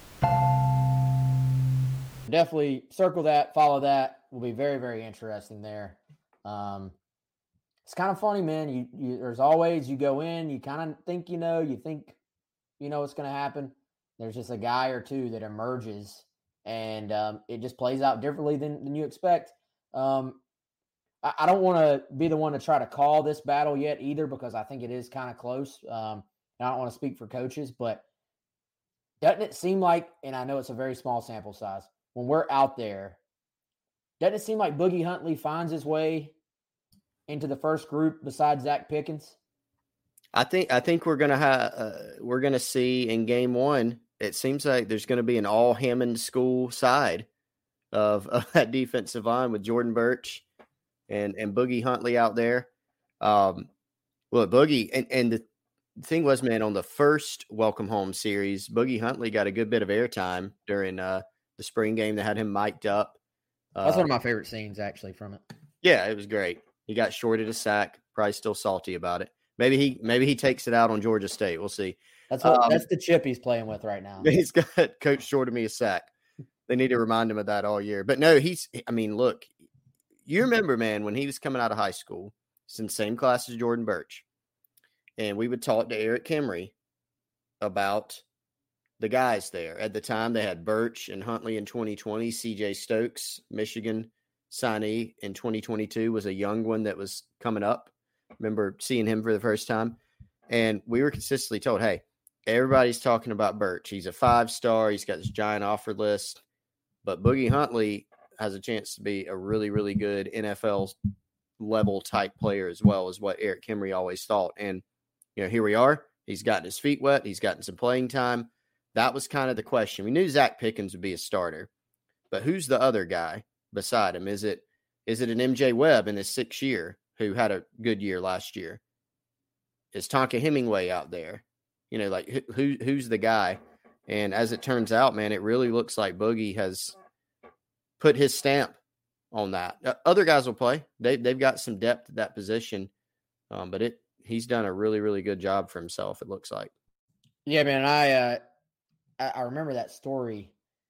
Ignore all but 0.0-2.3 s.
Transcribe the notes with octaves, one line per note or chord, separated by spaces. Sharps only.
C2 C3 F5 A5